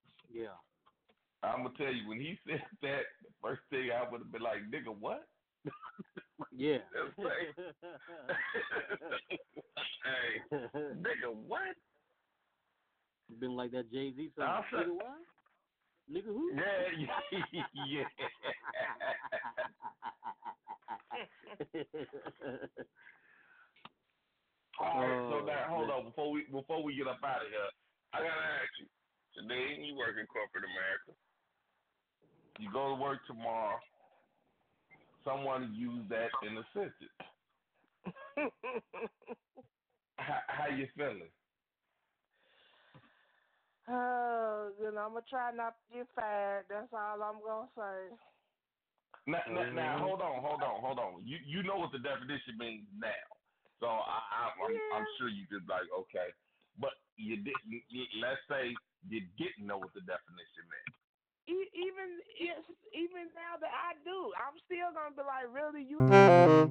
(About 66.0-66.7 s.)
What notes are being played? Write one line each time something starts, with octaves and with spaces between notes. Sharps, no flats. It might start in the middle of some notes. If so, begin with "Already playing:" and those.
Already playing: C3
G3
F3
D#3